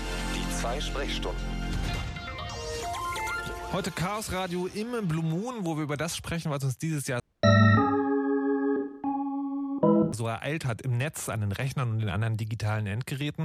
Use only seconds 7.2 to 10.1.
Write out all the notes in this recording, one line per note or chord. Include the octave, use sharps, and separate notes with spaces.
G#2 G3 A3 E6 A#6
C#4 G#4
C#4
E3 G#3 E4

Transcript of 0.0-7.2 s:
Die zwei Sprechstunden. Heute Chaos Radio im Blue Moon, wo wir über das sprechen, was uns dieses Jahr